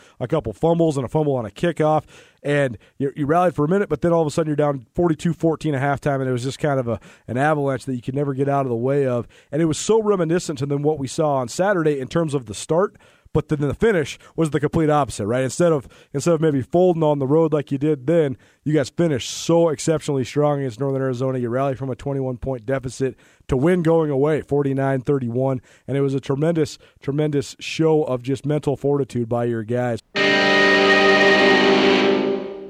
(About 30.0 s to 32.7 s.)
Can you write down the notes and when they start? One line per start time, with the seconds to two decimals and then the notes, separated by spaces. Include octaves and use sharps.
30.17 D2 D3 G3 C4 D#5
31.26 G#1